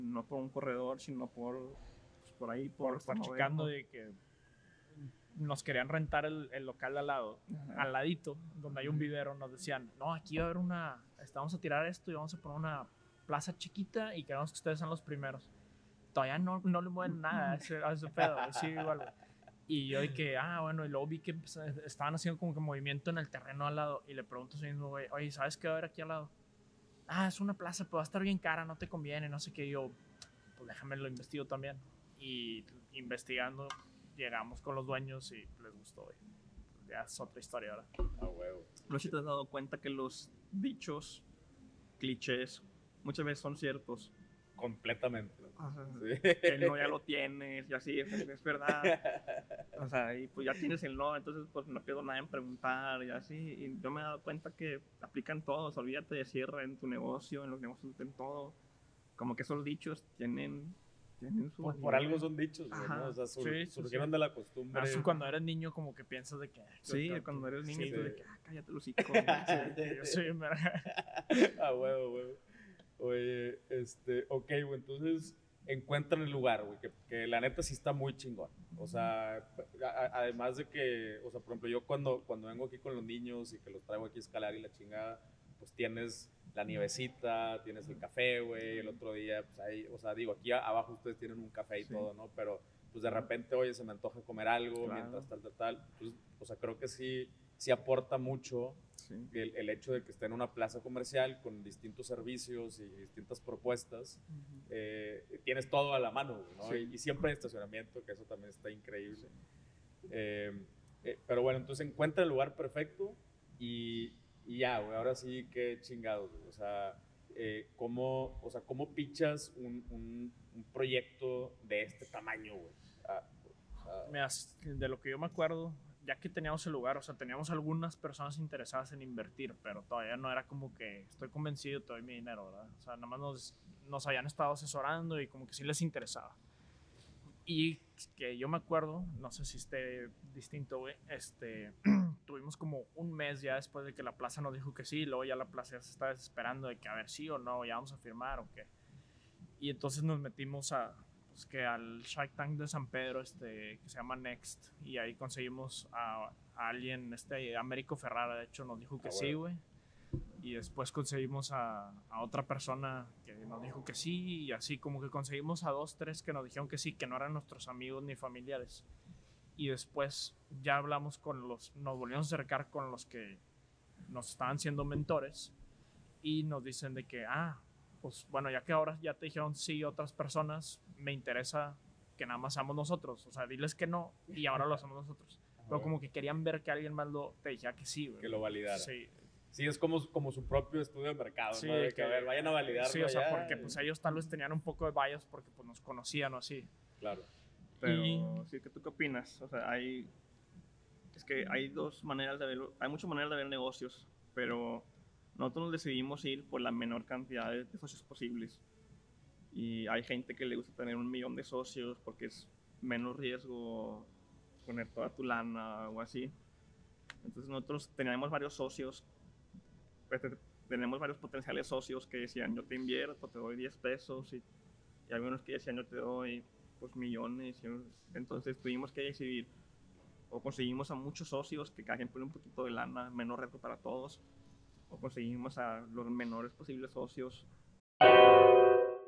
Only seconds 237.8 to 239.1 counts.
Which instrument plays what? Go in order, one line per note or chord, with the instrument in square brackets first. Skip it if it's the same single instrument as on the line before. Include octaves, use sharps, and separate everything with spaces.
[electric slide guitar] F#4 G4 B4 C5 D#5 F#5